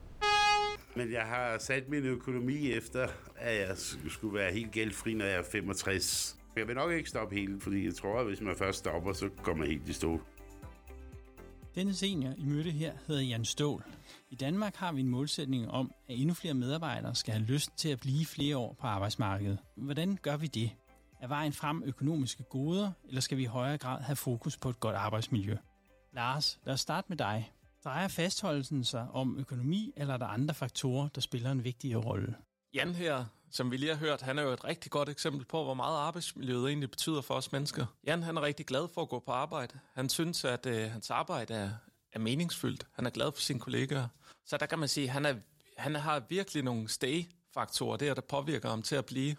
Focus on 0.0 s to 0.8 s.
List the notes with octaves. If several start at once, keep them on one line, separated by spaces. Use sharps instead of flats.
G#4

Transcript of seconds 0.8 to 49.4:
Men jeg har sat min økonomi efter, at jeg skulle være helt gældfri, når jeg er 65. Jeg vil nok ikke stoppe helt, fordi jeg tror, at hvis man først stopper, så kommer man helt i stå. Denne senior, I mødte her, hedder Jan Stål. I Danmark har vi en målsætning om, at endnu flere medarbejdere skal have lyst til at blive flere år på arbejdsmarkedet. Hvordan gør vi det? Er vejen frem økonomiske goder, eller skal vi i højere grad have fokus på et godt arbejdsmiljø? Lars, lad os starte med dig. Drejer fastholdelsen sig om økonomi, eller er der andre faktorer, der spiller en vigtig rolle? Jan her, som vi lige har hørt, han er jo et rigtig godt eksempel på, hvor meget arbejdsmiljøet egentlig betyder for os mennesker. Jan han er rigtig glad for at gå på arbejde. Han synes, at øh, hans arbejde er, er meningsfyldt. Han er glad for sine kollegaer. Så der kan man sige, at han, er, han har virkelig nogle stay faktorer, der, der påvirker ham til at blive.